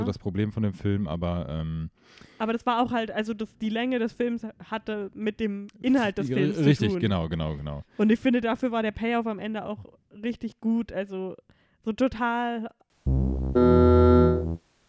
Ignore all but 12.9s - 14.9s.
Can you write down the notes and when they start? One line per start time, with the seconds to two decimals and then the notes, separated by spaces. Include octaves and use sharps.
13.06 C2
13.56 E2 B2